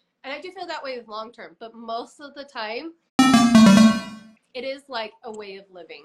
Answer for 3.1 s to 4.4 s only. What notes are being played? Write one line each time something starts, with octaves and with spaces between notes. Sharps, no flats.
C4
A#3
A3
G3
A3